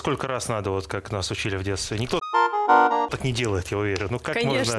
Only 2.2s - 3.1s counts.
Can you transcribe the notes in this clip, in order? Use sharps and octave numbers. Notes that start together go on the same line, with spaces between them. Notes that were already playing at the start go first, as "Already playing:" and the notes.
D#6
F4 A#4 A5 C6
G#4
B3 D4 F4 A#4 F#5
A#3 D4 A#5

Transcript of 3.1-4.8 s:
так не делает, я уверен. Ну как Конечно.